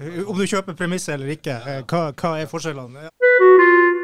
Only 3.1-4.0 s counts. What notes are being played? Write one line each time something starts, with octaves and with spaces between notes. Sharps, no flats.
B4
F#4
F4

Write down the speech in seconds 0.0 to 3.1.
om du kjøper premisset eller ikke, ja. Eh, hva, hva, er forskjellene?